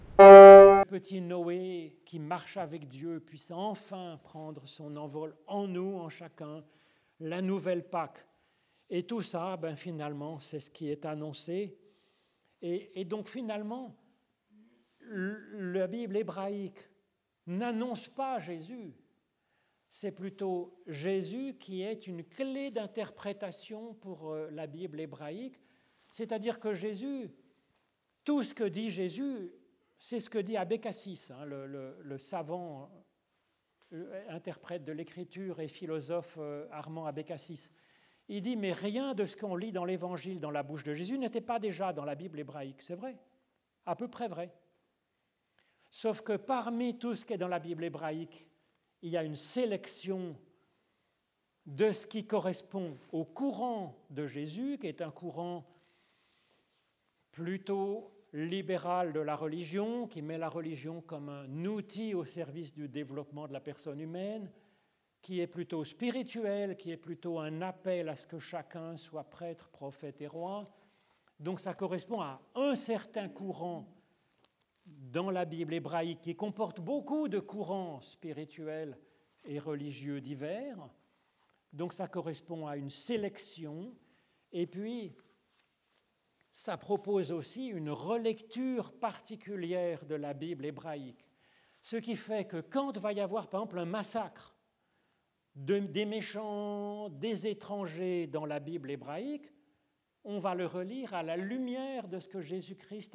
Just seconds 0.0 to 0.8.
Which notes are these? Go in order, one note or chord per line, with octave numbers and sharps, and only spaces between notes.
G3